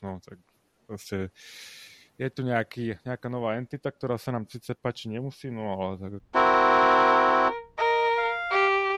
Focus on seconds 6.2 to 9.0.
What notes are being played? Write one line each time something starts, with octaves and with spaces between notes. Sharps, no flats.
C4 E4 F#4 A#4
A#4 D#5
F5
G4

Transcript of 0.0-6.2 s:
No, tak proste je tu nejaký, nejaká nová entita, ktorá sa nám síce páči nemusí, no ale tak